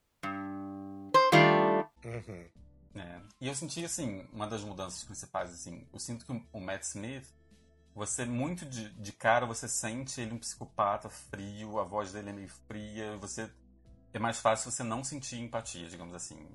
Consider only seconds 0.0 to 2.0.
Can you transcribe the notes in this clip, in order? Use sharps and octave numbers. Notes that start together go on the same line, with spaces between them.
G2
C5
D#3 G3 A3 D4 F4 D5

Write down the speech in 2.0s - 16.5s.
Uhum. É. E eu senti, assim, uma das mudanças principais, assim, eu sinto que o Matt Smith, você muito de, de cara, você sente ele um psicopata frio, a voz dele é meio fria, você é mais fácil você não sentir empatia, digamos assim.